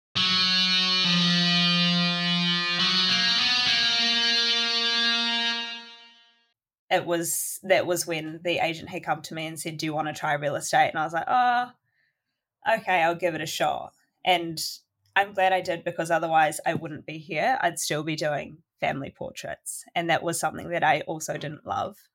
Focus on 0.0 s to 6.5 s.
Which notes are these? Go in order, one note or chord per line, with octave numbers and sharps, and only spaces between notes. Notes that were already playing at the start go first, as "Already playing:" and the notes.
F#3
F3
F#3
A#3
B3
A#3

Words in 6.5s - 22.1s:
it was that was when the agent had come to me and said, "Do you want to try real estate?" And I was like, "Oh, okay, I'll give it a shot." And I'm glad I did because otherwise I wouldn't be here. I'd still be doing family portraits, and that was something that I also didn't love.